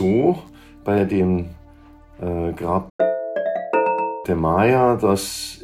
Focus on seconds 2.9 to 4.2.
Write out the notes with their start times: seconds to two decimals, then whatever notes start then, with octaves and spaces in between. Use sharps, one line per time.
2.99 E4 A4 C5 E5
3.36 D5
3.46 E5
3.56 F5
3.73 E4 A4 C5 A#5
3.86 A#5
3.98 A#5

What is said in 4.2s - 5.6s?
der Maya, dass